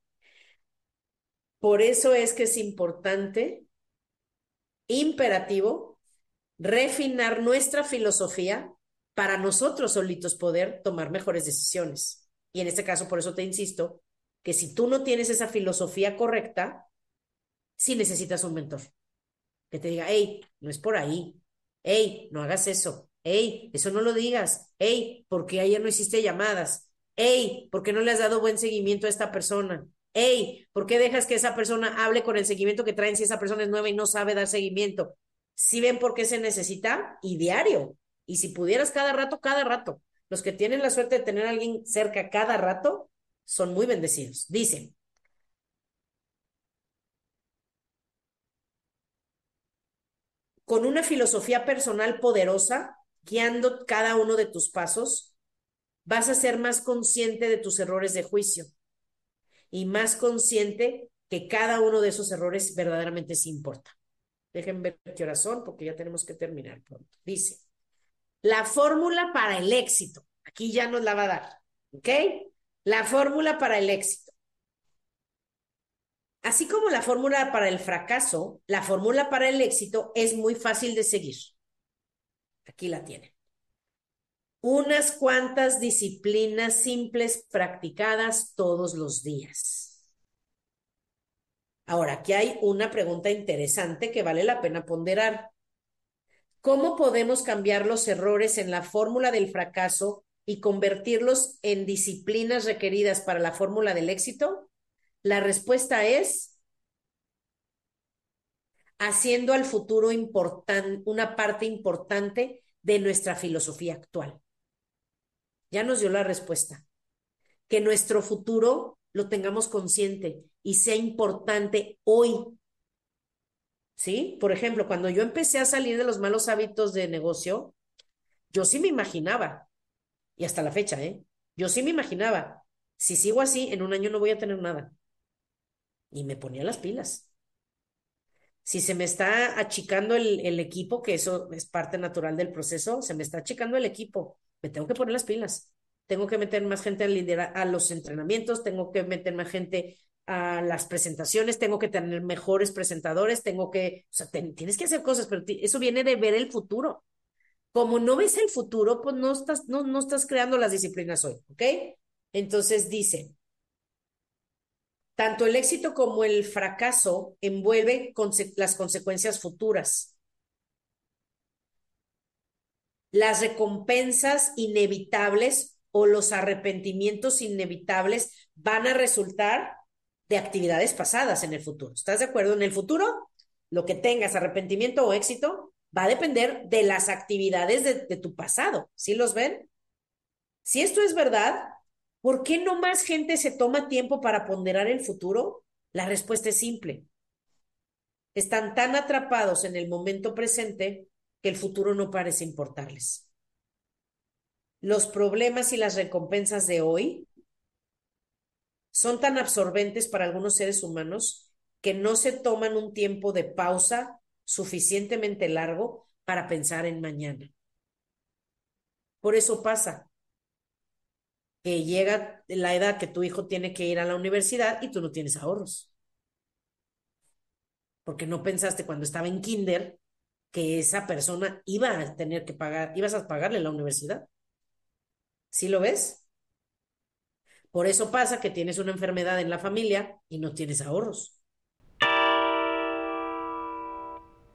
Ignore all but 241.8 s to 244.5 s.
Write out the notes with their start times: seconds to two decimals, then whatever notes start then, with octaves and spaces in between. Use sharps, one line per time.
242.02 E4 G4 A#4 D5